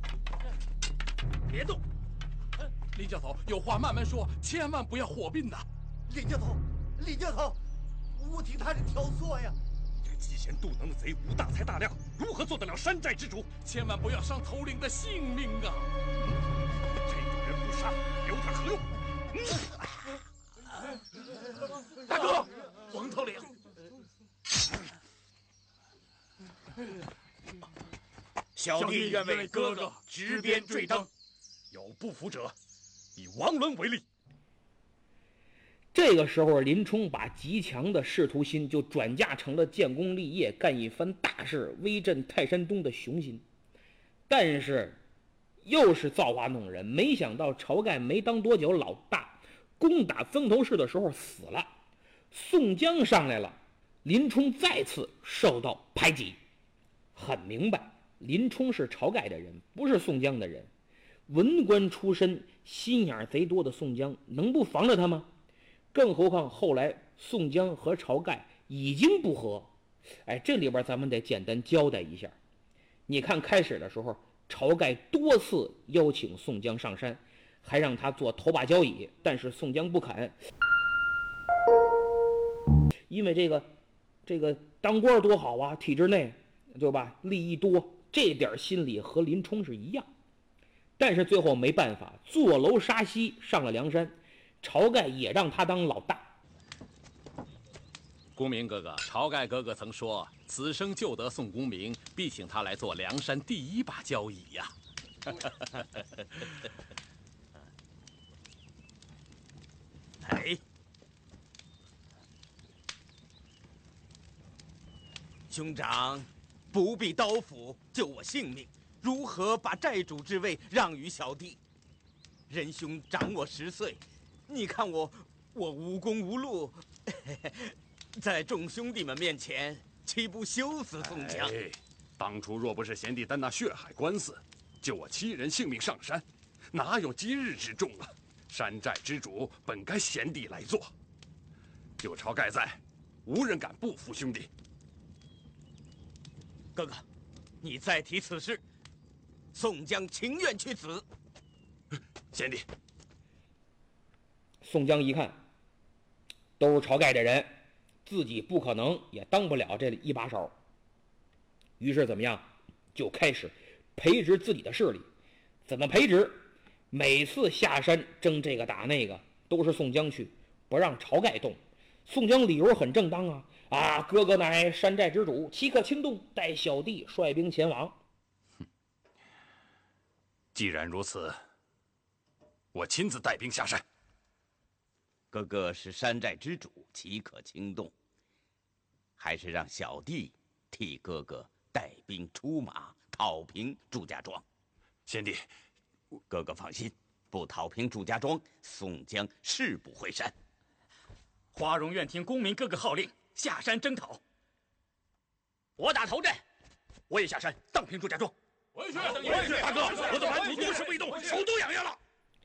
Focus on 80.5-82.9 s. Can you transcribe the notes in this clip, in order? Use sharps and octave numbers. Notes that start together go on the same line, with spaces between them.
F6
F5
A#4
D2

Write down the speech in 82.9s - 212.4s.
因为这个，这个当官多好啊，体制内，对吧？利益多，这点心理和林冲是一样。但是最后没办法，坐楼杀西上了梁山，晁盖也让他当老大。公明哥哥，晁盖哥哥曾说，此生救得宋公明，必请他来做梁山第一把交椅呀。哎，兄长，不必刀斧救我性命。如何把寨主之位让与小弟？仁兄长我十岁，你看我，我无功无禄，在众兄弟们面前，岂不羞死宋江？哎，当初若不是贤弟担那血海官司，救我七人性命上山，哪有今日之重啊？山寨之主本该贤弟来做，有晁盖在，无人敢不服兄弟。哥哥，你再提此事，宋江情愿去死。贤弟，宋江一看，都是晁盖这人，自己不可能也当不了这一把手。于是怎么样，就开始培植自己的势力。怎么培植？每次下山争这个打那个，都是宋江去，不让晁盖动。宋江理由很正当啊啊！哥哥乃山寨之主，岂可轻动？带小弟率兵前往。既然如此，我亲自带兵下山。哥哥是山寨之主，岂可轻动？还是让小弟替哥哥带兵出马，讨平祝家庄。贤弟，哥哥放心，不讨平祝家庄，宋江誓不回山。花荣愿听公明哥哥号令，下山征讨。我打头阵，我也下山荡平祝家庄。回去，回去，大哥，我的蛮族多时未动，手都痒痒了。